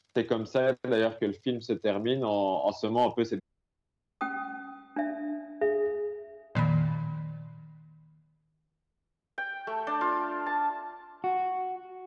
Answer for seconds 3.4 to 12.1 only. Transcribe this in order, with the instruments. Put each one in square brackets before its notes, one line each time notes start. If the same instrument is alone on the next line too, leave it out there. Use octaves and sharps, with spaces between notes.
[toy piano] C#4 G5 D#6
D4 E5
[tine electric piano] G#4 [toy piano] E5
[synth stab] F2 A#2 [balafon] D#3 B5
[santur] G5
A3
D4
F4
A5
[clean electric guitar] F#4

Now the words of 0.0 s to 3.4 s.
C'est comme ça d'ailleurs que le film se termine en, en semant un peu cette